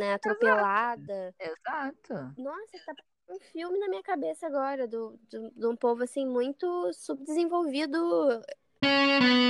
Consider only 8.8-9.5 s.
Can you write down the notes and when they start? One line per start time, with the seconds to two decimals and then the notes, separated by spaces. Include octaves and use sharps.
8.83 C#4
9.21 B3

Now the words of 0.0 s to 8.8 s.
né? Atropelada. Exato. Exato. Nossa, tá um filme na minha cabeça agora, do, do, de um povo, assim, muito subdesenvolvido